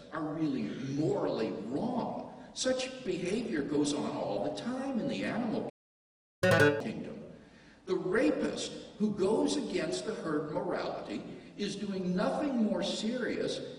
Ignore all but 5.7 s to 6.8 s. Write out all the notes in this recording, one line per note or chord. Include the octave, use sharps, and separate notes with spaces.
F#3
E3
D3